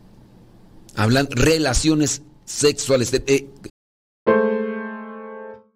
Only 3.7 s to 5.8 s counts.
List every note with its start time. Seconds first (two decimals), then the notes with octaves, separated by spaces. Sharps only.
4.27 G#3 A3 C5